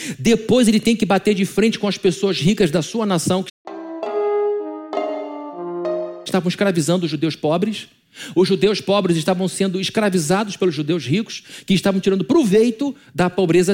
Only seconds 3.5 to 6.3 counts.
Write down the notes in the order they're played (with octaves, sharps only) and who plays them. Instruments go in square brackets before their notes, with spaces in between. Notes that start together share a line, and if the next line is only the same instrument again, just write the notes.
[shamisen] G3 [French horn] E4
[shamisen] A#3 E5 [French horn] G#4
[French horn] D#4
[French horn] D4 [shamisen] G#4 D#5 F5
[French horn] F3
[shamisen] D#5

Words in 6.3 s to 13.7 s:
estavam escravizando os judeus pobres. Os judeus pobres estavam sendo escravizados pelos judeus ricos, que estavam tirando proveito da pobreza